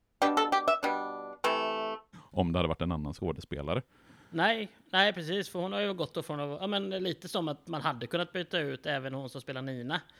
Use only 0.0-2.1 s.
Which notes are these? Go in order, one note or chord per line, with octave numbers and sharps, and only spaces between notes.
B2 G3 D4 G4
A4
G4
E5
B2 G3 D4
C3 E3 A3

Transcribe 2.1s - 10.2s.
om det hade varit en annan skådespelare. Nej, nej precis, för hon har ju gått från att, ja men lite som att man hade kunnat byta ut även hon som spelar Nina.